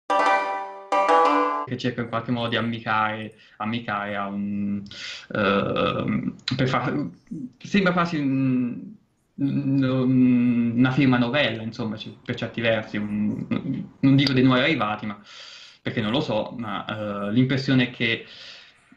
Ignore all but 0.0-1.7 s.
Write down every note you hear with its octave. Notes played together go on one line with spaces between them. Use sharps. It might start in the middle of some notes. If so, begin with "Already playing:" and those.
G3
A3
G3
G3
E3
D3